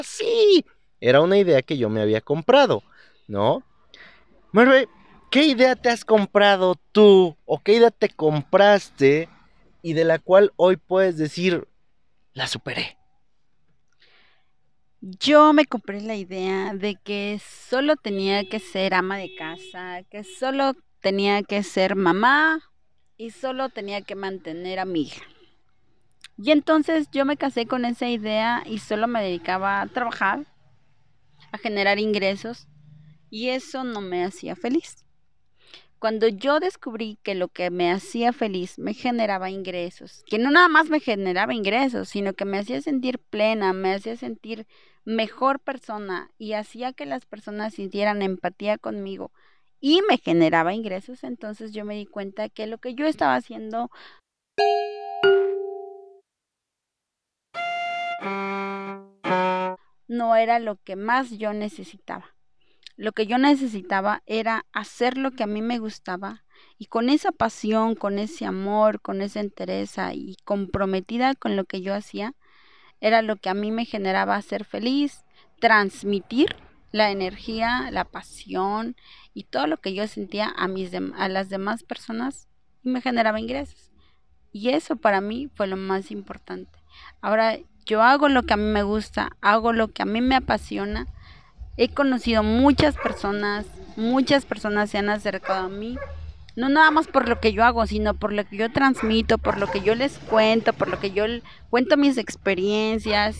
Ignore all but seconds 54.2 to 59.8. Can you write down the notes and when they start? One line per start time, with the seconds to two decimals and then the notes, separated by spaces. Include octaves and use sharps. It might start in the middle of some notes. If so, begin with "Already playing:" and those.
54.58 G#4 F5 G5
55.23 G4
57.54 F5
58.21 G3
59.24 F#3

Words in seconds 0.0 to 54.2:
así. Era una idea que yo me había comprado, ¿no? Merve, ¿qué idea te has comprado tú? ¿O qué idea te compraste y de la cual hoy puedes decir, la superé? Yo me compré la idea de que solo tenía que ser ama de casa, que solo tenía que ser mamá y solo tenía que mantener a mi hija. Y entonces yo me casé con esa idea y solo me dedicaba a trabajar, a generar ingresos y eso no me hacía feliz. Cuando yo descubrí que lo que me hacía feliz me generaba ingresos, que no nada más me generaba ingresos, sino que me hacía sentir plena, me hacía sentir mejor persona y hacía que las personas sintieran empatía conmigo, y me generaba ingresos, entonces yo me di cuenta que lo que yo estaba haciendo